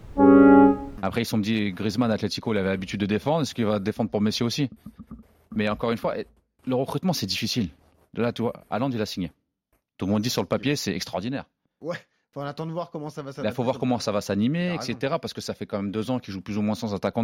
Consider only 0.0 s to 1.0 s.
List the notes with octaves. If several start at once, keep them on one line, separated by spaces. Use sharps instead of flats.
G2 C#4 G#4